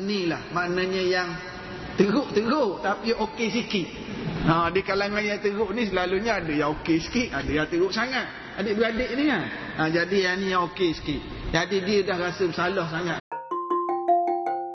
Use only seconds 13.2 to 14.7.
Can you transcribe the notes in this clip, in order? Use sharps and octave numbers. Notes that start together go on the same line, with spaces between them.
C5 A#5
F4 C6
F4 C6
F4 G5
F4 F5
F4 G5
C5 G5